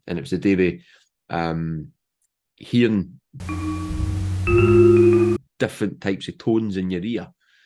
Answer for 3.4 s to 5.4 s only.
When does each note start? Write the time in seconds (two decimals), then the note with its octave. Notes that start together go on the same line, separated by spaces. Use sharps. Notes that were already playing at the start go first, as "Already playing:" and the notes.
Already playing: F2
3.49 D#4
3.90 F2
3.98 F#2
4.47 G#2 F4
4.58 F#4
4.68 F4
4.97 E4
5.13 E4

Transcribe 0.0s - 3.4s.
And it was to do with um, hearing